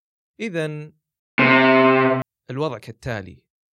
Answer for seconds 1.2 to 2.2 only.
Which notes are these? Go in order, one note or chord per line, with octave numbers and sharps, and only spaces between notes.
C3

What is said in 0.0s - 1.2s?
إذا